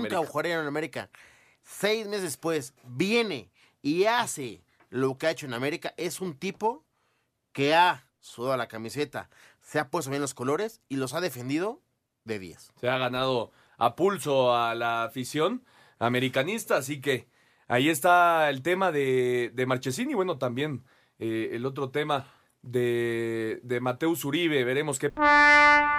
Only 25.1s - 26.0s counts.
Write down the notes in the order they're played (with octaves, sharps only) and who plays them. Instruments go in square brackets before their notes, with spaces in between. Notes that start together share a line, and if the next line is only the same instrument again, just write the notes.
[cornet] D4